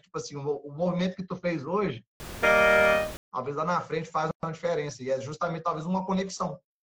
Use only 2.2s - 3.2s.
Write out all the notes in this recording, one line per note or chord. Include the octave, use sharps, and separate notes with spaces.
G3 A#3 D#5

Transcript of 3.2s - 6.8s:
talvez lá na frente faz uma diferença. E é justamente, talvez, uma conexão.